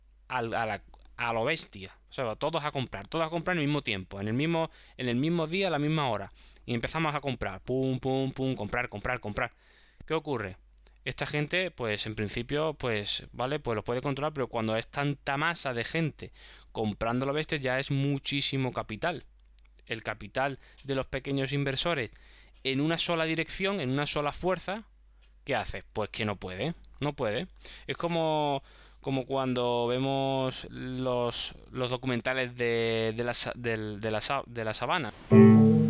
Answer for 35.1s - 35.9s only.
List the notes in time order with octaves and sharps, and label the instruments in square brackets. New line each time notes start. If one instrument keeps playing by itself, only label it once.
[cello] A2 [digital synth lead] C3
[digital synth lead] D3
D#3